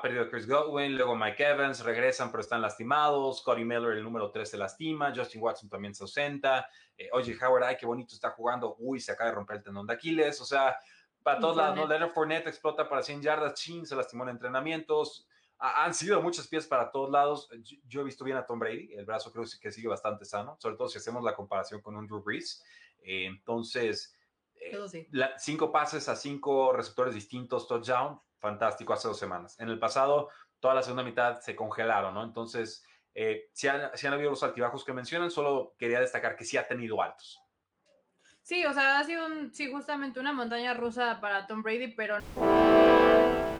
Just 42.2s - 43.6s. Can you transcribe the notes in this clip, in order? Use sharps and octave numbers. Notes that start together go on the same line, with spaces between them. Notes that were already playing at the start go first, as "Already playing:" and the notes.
C3 E3 G3 A3 B3 E4